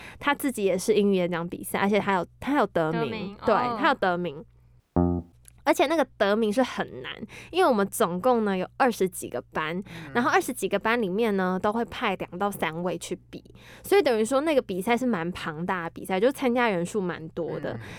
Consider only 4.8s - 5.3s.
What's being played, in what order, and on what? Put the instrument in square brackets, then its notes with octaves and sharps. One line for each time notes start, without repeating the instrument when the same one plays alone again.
[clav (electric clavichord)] F2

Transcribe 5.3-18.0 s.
而且那个得名是很难，因为我们总共呢有二十几个班，嗯然后二十几个班里面呢都会派两到三位去比，所以等于说那个比赛是蛮庞大的比赛，就参加人数蛮多的。嗯